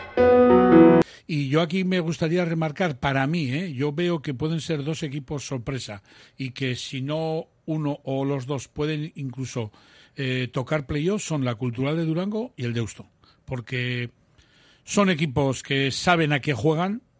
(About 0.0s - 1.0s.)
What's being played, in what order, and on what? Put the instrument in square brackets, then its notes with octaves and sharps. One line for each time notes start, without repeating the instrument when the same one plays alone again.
[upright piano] B3
F#3
E3